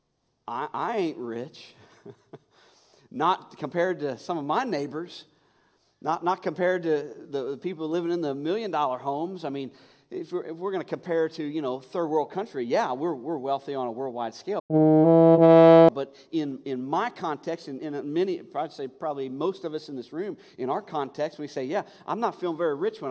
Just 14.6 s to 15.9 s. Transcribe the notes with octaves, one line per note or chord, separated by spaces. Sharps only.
D#3
E3
E3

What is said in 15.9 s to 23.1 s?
But in, in my context, and in, in many, I'd say probably most of us in this room, in our context, we say, yeah, I'm not feeling very rich when